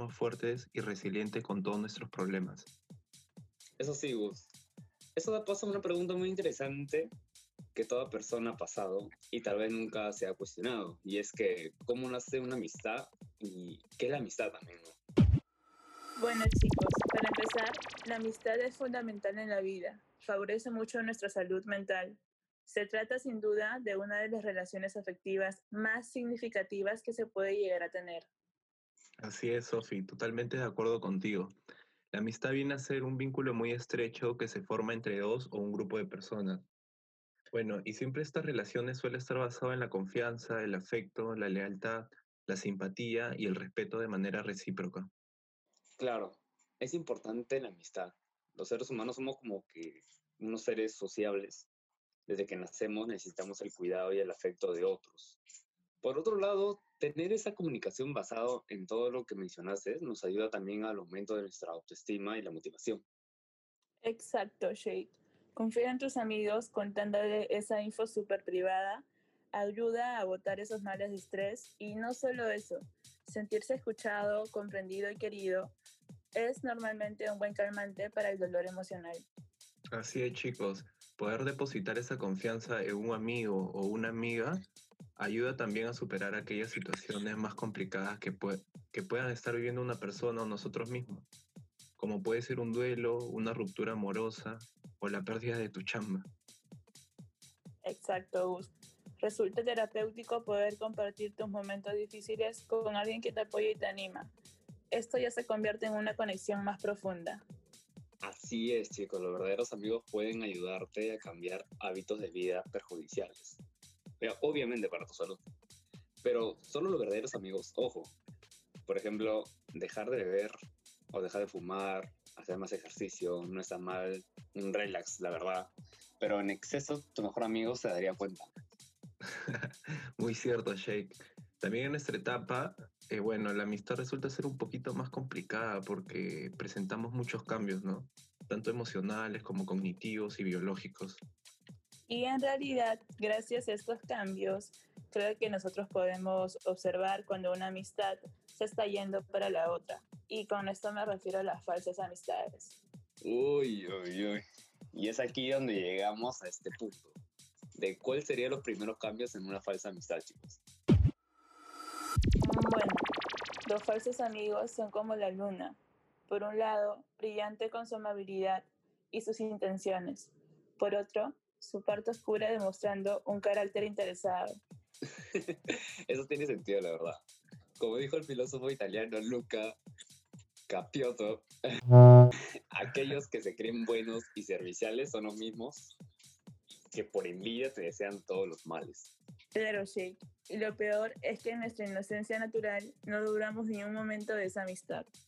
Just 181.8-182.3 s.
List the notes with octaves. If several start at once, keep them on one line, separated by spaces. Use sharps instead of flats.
B2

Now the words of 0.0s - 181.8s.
más fuertes y resilientes con todos nuestros problemas. Eso sí, Gus. Eso da paso a una pregunta muy interesante que toda persona ha pasado y tal vez nunca se ha cuestionado. Y es que, ¿cómo nace una amistad y qué es la amistad también, no? Bueno, chicos, para empezar, la amistad es fundamental en la vida. Favorece mucho nuestra salud mental, se trata sin duda de una de las relaciones afectivas más significativas que se puede llegar a tener. Así es, Sofi, totalmente de acuerdo contigo. La amistad viene a ser un vínculo muy estrecho que se forma entre dos o un grupo de personas. Bueno, y siempre estas relaciones suelen estar basadas en la confianza, el afecto, la lealtad, la simpatía y el respeto de manera recíproca. Claro, es importante la amistad. Los seres humanos somos como que unos seres sociables desde que nacemos necesitamos el cuidado y el afecto de otros. Por otro lado, tener esa comunicación basado en todo lo que mencionaste nos ayuda también al aumento de nuestra autoestima y la motivación. Exacto, Shade. Confía en tus amigos contándole esa info súper privada, ayuda a botar esos males de estrés y no solo eso, sentirse escuchado, comprendido y querido es normalmente un buen calmante para el dolor emocional. Así es, chicos poder depositar esa confianza en un amigo o una amiga ayuda también a superar aquellas situaciones más complicadas que, que puedan estar viviendo una persona o nosotros mismos, como puede ser un duelo, una ruptura amorosa o la pérdida de tu chamba. Exacto, Gus. Resulta terapéutico poder compartir tus momentos difíciles con alguien que te apoya y te anima. Esto ya se convierte en una conexión más profunda. Así es, chicos, los verdaderos amigos pueden ayudarte a cambiar hábitos de vida perjudiciales. Obviamente para tu salud. Pero solo los verdaderos amigos, ojo. Por ejemplo, dejar de beber o dejar de fumar, hacer más ejercicio, no está mal, un relax, la verdad. Pero en exceso, tu mejor amigo se daría cuenta. Muy cierto, Shake. También en nuestra etapa, eh, bueno, la amistad resulta ser un poquito más complicada porque presentamos muchos cambios, ¿no? Tanto emocionales como cognitivos y biológicos. Y en realidad, gracias a estos cambios, creo que nosotros podemos observar cuando una amistad se está yendo para la otra. Y con esto me refiero a las falsas amistades. Uy, uy, uy. Y es aquí donde llegamos a este punto. De cuál serían los primeros cambios en una falsa amistad, chicos. Bueno, los falsos amigos son como la luna. Por un lado, brillante con su amabilidad y sus intenciones. Por otro, su parte oscura demostrando un carácter interesado. Eso tiene sentido, la verdad. Como dijo el filósofo italiano Luca Capiotto,